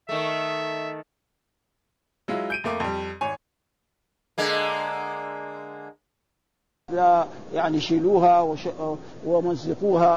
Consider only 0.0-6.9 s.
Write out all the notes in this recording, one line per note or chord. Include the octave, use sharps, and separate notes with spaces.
D#3 A3 E5
F#3 G#3 E4 F4
G6 D7 D#7
F2 A3 A#3 D6
F2 G3
G#1 C#5 G#5
D3 G#3 A#3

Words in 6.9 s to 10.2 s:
لا يعني شيلوها ومزقوها